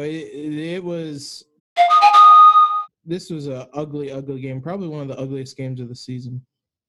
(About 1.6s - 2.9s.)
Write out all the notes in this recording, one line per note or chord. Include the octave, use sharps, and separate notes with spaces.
F5
D#6
G#5
D#6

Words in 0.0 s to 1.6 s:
It, it, it was